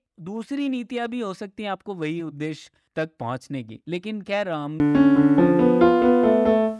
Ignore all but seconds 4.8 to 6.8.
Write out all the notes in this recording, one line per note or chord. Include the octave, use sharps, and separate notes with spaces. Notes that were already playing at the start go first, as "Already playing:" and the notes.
Already playing: D3
C#4
D3
F3
B3
F4
B3
A3
A3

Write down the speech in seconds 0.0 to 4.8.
दूसरी नीतियाँ भी हो सकती हैं आपको वही उद्देश्य तक पहुँचने की। लेकिन खैर हम